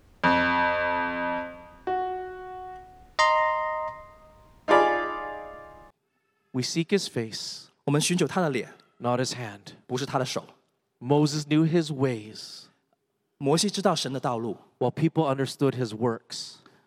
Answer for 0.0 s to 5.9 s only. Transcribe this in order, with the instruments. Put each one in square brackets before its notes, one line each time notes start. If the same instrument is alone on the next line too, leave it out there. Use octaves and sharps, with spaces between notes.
[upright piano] F2
F#4
[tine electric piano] D#5 A#5 C6
[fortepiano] D#4 F4 G#4 D5 B5